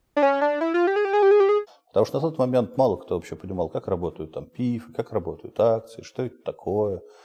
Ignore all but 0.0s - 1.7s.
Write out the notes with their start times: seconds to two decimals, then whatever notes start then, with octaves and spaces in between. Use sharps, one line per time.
0.17 D4
0.22 C#4
0.41 D4
0.61 E4
0.74 F4
0.87 G4
0.96 G#4
1.05 G4
1.13 G#4
1.22 G4
1.31 G#4
1.40 G4
1.49 G#4